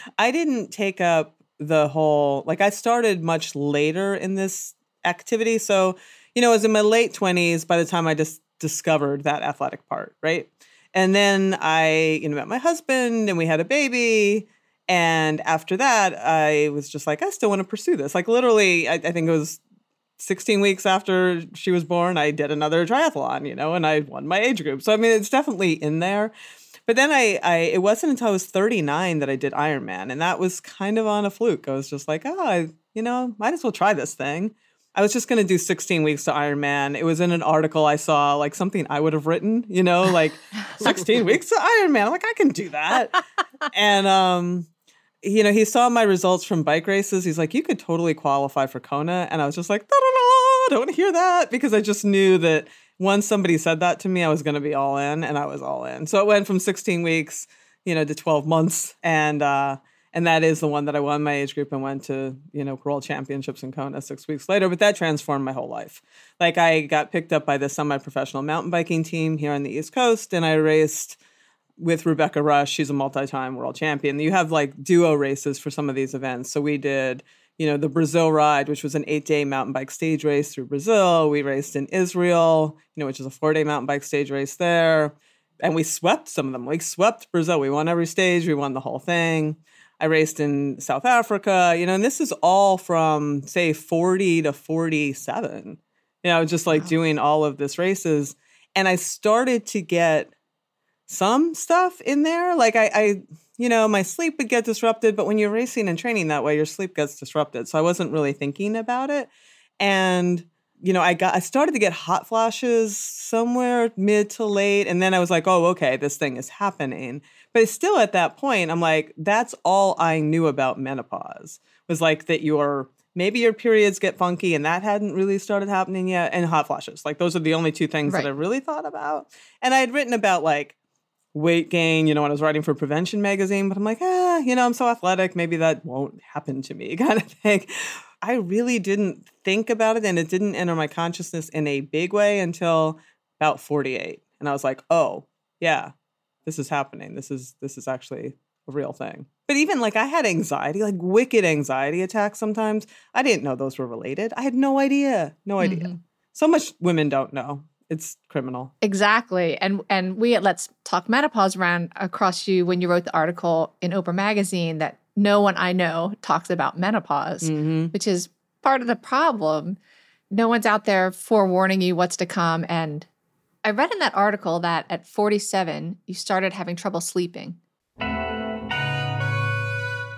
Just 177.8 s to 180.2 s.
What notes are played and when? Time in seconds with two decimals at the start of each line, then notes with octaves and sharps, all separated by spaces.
178.01 D#2 A3 C4 B4 E5 F#5
178.71 A2 C#3 D#4 B4 F#5 A#5
179.20 B4 C#5